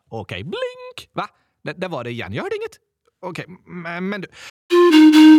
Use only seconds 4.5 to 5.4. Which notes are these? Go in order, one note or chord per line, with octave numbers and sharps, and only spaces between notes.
F4
D#4
D#4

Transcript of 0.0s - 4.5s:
Okej, okay, blink! Va? D där var det igen. Jag hörde inget. Okej, okay, men, men du.